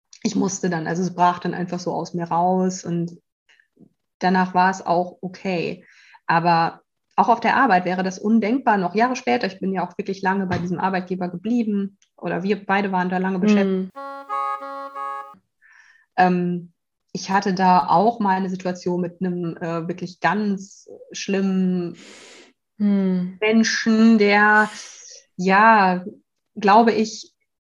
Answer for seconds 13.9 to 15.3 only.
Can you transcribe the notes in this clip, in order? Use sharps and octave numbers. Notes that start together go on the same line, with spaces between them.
C#4
G#4 C#5
C#4
G#4 C#5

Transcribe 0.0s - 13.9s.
ich musste dann, also es brach dann einfach so aus mir raus und danach war es auch okay. Aber auch auf der Arbeit wäre das undenkbar, noch Jahre später, ich bin ja auch wirklich lange bei diesem Arbeitgeber geblieben oder wir beide waren da lange beschäftigt.